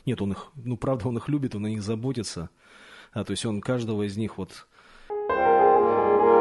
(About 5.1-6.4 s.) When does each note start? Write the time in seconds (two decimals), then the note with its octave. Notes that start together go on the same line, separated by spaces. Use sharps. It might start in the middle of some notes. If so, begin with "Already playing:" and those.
Already playing: G#4
5.29 G3 C4 F4 C5
5.45 A#4
5.59 G#4
5.75 G#2 G3 A#3 F4 G#4
5.97 G#4
6.19 G3 A#3 F4 G#4 A#4